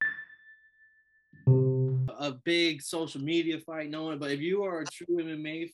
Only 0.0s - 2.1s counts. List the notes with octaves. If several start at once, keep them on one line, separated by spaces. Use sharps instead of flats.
A6
C3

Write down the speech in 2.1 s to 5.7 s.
a big social media fight, no one. But if you are a true MMA